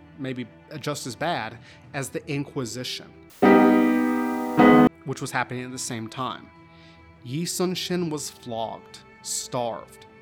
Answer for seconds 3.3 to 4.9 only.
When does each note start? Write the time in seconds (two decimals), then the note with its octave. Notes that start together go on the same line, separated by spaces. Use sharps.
3.42 G3 B3 D#4 G4
4.57 D#3 G#3 B3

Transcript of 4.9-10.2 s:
which was happening at the same time. Yi Sun Shin was flogged, starved,